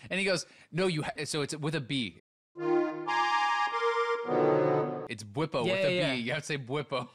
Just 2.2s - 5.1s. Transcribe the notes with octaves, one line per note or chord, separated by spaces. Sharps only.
D#3 F4
G#5 A#5 C6 D6
A#4 C6 D6
B2 D3 D#3 F3 F#3 B3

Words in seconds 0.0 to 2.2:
and he goes, no, you. Ha- so it's with a B.